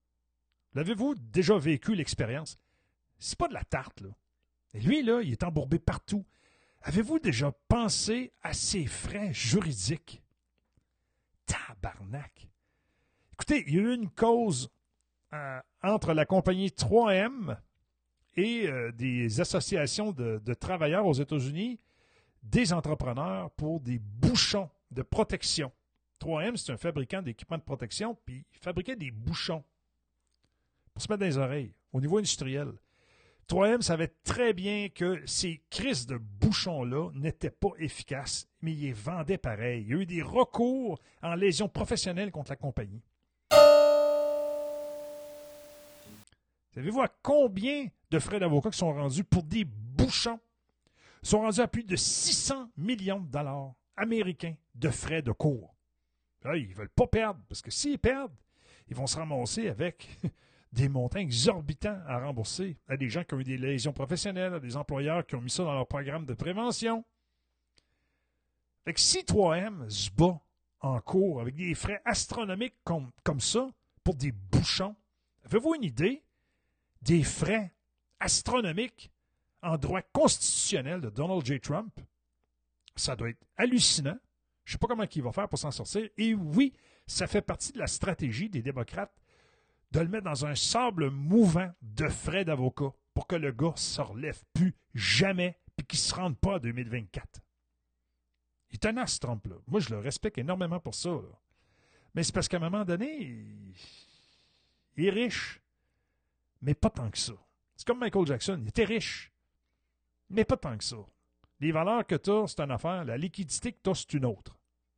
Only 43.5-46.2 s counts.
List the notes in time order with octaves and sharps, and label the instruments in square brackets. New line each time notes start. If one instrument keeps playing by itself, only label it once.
[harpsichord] D4 D#5 F5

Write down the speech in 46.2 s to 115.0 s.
Savez-vous à combien de frais d'avocat qui sont rendus pour des bouchons? Ils sont rendus à plus de 600 millions de dollars américains de frais de cours. Là, ils veulent pas perdre, parce que s'ils perdent, ils vont se ramasser avec des montants exorbitants à rembourser à des gens qui ont eu des lésions professionnelles, à des employeurs qui ont mis ça dans leur programme de prévention. Fait que si 3M se bat en cours avec des frais astronomiques comme, comme ça pour des bouchons, avez-vous une idée des frais astronomiques en droit constitutionnel de Donald J. Trump? Ça doit être hallucinant. Je ne sais pas comment il va faire pour s'en sortir. Et oui, ça fait partie de la stratégie des démocrates de le mettre dans un sable mouvant de frais d'avocat pour que le gars se relève plus jamais et qu'il ne se rende pas en 2024. Il est tenace, Trump, là. Moi, je le respecte énormément pour ça, Mais c'est parce qu'à un moment donné, il est riche, mais pas tant que ça. C'est comme Michael Jackson, il était riche, mais pas tant que ça. Les valeurs que tu as, c'est une affaire. La liquidité que tu c'est une autre.